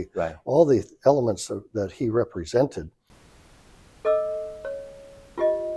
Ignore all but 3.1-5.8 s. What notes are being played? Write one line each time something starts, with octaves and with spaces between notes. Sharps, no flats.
A4 D#5 D6 E6
C#5
F4 G4 D#5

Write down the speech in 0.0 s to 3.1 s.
the Right. all the elements of, that he represented